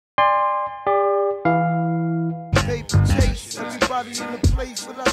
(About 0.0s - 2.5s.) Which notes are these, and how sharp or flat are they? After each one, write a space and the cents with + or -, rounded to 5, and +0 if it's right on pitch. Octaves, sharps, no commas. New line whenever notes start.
D5 +20 G#5 -45 C6 +0
G4 +40 D5 -5
E3 +0 E4 +5 F5 +0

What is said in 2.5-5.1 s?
the paper chase, everybody in the place without